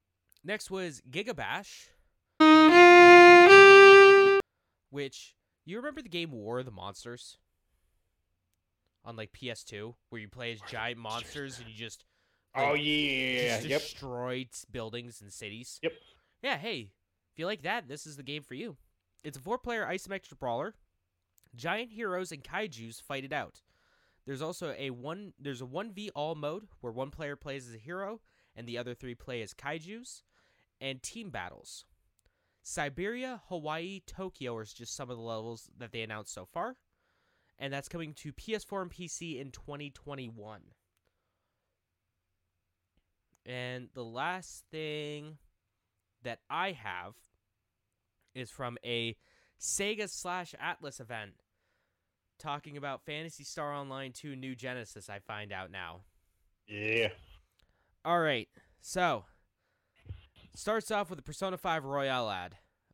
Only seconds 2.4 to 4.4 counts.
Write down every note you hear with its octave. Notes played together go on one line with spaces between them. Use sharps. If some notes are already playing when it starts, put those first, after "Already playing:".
Already playing: D#4
F4
G4